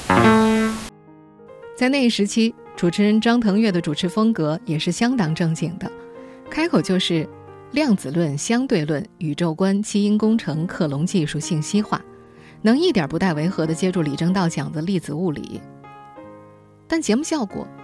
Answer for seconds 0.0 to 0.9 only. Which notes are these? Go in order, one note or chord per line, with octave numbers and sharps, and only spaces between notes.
F#2
A#2
A3